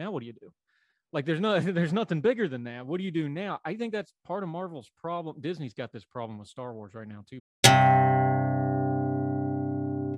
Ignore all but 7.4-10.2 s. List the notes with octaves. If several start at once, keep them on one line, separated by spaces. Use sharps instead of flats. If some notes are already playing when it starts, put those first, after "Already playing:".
G2 C3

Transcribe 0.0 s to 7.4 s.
Now what do you do? Like there's no there's nothing bigger than that. What do you do now? I think that's part of Marvel's problem. Disney's got this problem with Star Wars right now too.